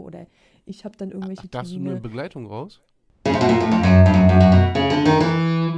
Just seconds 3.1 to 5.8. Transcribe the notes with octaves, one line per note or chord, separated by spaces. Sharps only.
C#3
C3
B2
A#2
A2
F2
F#2
G2
F#2
F#2
F#2
B2
C#3
D3
D#3
E3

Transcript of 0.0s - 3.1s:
Oder ich habe dann irgendwelche Ach, darfst du nur in Termine. Begleitung raus?